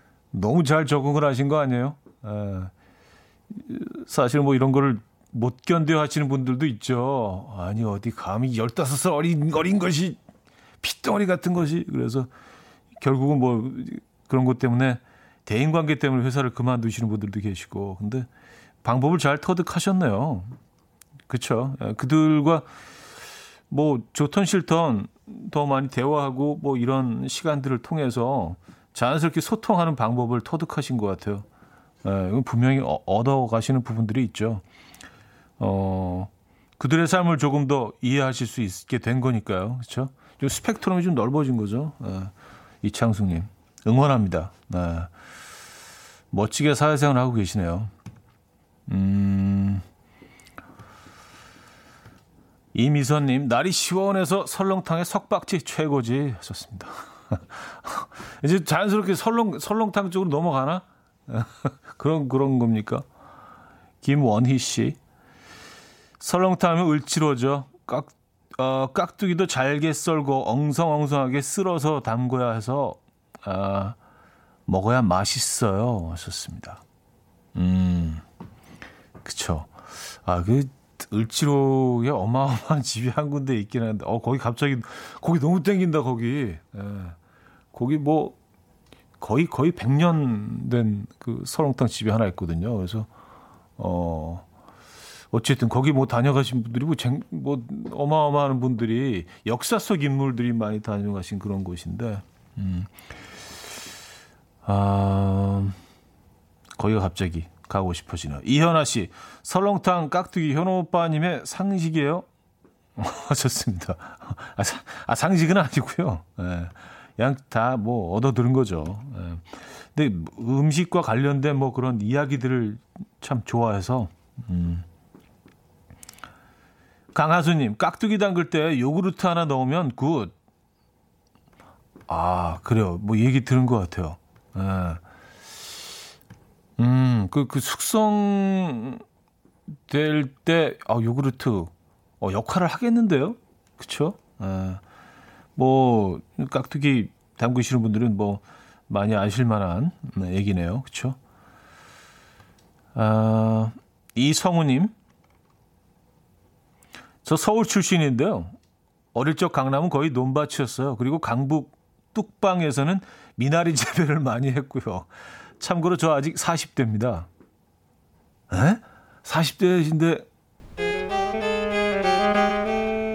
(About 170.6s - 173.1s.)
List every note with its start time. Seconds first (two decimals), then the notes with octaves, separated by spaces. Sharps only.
170.78 F3 G#4
170.93 F#3
171.09 G#3 G4
171.19 G3
171.25 G#3
171.33 A3
171.41 G#3 A4
171.71 G#4
171.92 G3
172.03 F#3 G4
172.18 G#3
172.34 G#3 G4
172.50 G#3
172.65 A3 G4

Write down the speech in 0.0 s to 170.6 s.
너무 잘 적응을 하신 거 아니에요? 에, 사실 뭐 이런 거를 못 견뎌 하시는 분들도 있죠. 아니, 어디 감히 15살 어린, 어린 것이 핏덩어리 같은 것이. 그래서 결국은 뭐 그런 것 때문에 대인 관계 때문에 회사를 그만두시는 분들도 계시고, 근데 방법을 잘 터득하셨네요. 그렇죠. 그들과 뭐 좋던 싫던 더 많이 대화하고 뭐 이런 시간들을 통해서 자연스럽게 소통하는 방법을 터득하신 것 같아요. 예, 분명히 어, 얻어가시는 부분들이 있죠. 어, 그들의 삶을 조금 더 이해하실 수 있게 된 거니까요. 그렇죠? 좀 스펙트럼이 좀 넓어진 거죠. 예, 이창숙님 응원합니다. 네. 멋지게 사회생활 하고 계시네요. 음. 이미선님, 날이 시원해서 설렁탕에 석박지 최고지 하셨습니다. 이제 자연스럽게 설렁, 설렁탕 쪽으로 넘어가나? 그런, 그런 겁니까? 김원희 씨. 설렁탕은 을지로죠. 깍, 어, 깍두기도 잘게 썰고 엉성엉성하게 쓸어서 담궈야 해서, 아, 먹어야 맛있어요. 하셨습니다. 음, 그쵸. 아, 그, 을지로에 어마어마한 집이 한 군데 있긴 한데, 어, 거기 갑자기, 거기 너무 땡긴다, 거기. 예. 거기 뭐, 거의, 거의 100년 된 그 설렁탕 집이 하나 있거든요. 그래서, 어, 어쨌든 거기 뭐 다녀가신 분들이 뭐, 쟁, 뭐 어마어마한 분들이 역사 속 인물들이 많이 다녀가신 그런 곳인데, 음. 아, 거기가 갑자기 가고 싶어지네요. 이현아 씨, 설렁탕 깍두기 현호 오빠님의 상식이에요? 하셨습니다. 아, 사, 아, 상식은 아니고요. 네. 그냥 다 뭐 얻어 들은 거죠. 예. 근데 음식과 관련된 뭐 그런 이야기들을 참 좋아해서 음. 강하수님 깍두기 담글 때 요구르트 하나 넣으면 good. 아 그래요. 뭐 얘기 들은 것 같아요. 예. 음, 그, 그 숙성 될 때, 아, 요구르트, 어, 역할을 하겠는데요? 예. 뭐, 깍두기 담그시는 분들은 뭐, 많이 아실 만한 네, 얘기네요. 그쵸? 아, 이성우 님. 저 서울 출신인데요. 어릴 적 강남은 거의 논밭이었어요. 그리고 강북 뚝방에서는 미나리 재배를 많이 했고요. 참고로 저 아직 40대입니다. 에? 40대신데